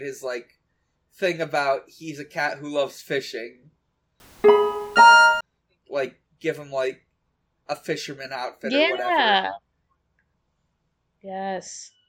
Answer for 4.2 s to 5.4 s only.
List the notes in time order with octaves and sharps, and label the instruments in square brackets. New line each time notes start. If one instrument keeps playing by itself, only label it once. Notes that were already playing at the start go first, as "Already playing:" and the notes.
[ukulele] G#4 B5
[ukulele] D#5 A#5 [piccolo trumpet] F6